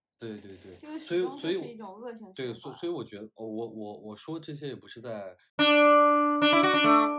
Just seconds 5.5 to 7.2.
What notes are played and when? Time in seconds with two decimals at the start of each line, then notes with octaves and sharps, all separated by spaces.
5.59 D4
6.42 D4
6.53 E4
6.63 F#4
6.74 D4
6.84 A3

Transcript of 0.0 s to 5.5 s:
对对对，这个所以所以是一种恶性对，循环所所以我觉得，呃我我我说这些也不是在